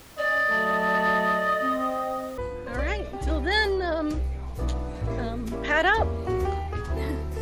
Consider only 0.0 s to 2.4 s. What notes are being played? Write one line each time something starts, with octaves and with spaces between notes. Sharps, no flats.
C#4 D5 D#5
F#3 A3 A4
C4